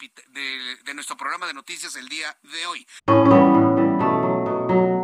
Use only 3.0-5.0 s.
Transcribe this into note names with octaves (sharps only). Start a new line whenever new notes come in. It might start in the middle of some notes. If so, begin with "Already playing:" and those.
A2 C#4
C#4
E3 G3 B3
A2
E3 G3
B2 A3
F#3
B2
F#3